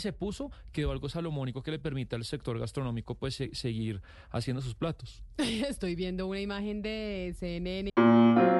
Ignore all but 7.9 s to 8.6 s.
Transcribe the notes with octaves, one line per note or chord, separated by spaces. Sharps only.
A#2
F#3 C4 F4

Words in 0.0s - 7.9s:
se puso, quedó algo salomónico que le permite al sector gastronómico pues se- seguir haciendo sus platos. Estoy viendo una imagen de CNN